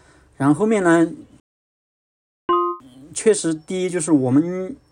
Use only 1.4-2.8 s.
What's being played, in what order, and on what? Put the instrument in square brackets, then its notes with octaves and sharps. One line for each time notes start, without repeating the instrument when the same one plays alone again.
[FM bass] F4 [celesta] C6 D#6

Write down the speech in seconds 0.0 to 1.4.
然后后面呢，